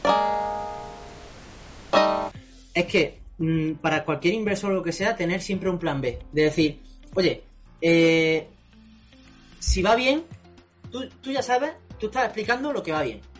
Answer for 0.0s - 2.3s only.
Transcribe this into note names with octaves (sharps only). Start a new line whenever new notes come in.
G#3 A#3 D5
G3 A3 D#4 E4 D#5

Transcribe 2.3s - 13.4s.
es que mm, para cualquier inversor o lo que sea, tener siempre un plan B. De decir, oye, eh, si va bien, tú, tú ya sabes, tú estás explicando lo que va bien.